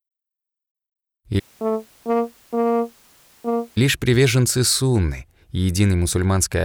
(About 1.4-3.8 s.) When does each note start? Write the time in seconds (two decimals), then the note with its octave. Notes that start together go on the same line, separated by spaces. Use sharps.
1.61 A3
2.07 A#3
2.53 A#3
3.45 A#3